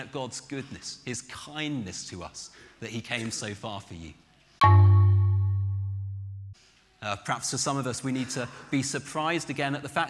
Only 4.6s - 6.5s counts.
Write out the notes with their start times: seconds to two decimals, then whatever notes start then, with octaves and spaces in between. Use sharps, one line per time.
4.61 G2 C#6